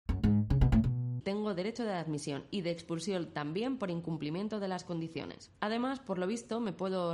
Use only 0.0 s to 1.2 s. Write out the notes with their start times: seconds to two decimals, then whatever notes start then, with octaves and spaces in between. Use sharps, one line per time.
0.09 F#2
0.23 G#2
0.50 C#3
0.61 B2
0.72 A2
0.84 B2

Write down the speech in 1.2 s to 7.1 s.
tengo derecho de admisión y de expulsión también por incumplimiento de las condiciones. Además, por lo visto, me puedo